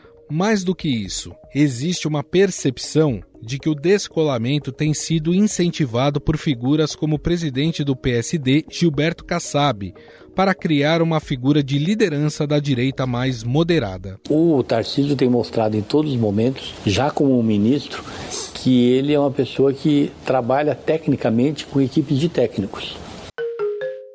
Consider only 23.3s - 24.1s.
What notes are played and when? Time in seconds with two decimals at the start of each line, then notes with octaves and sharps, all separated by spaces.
23.38 A#4
23.59 G#4
23.81 C5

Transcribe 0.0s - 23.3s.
Mais do que isso, existe uma percepção de que o descolamento tem sido incentivado por figuras como o presidente do PSD, Gilberto Kassab, para criar uma figura de liderança da direita mais moderada. O Tarcísio tem mostrado em todos os momentos, já como um ministro, que ele é uma pessoa que trabalha tecnicamente com equipes de técnicos.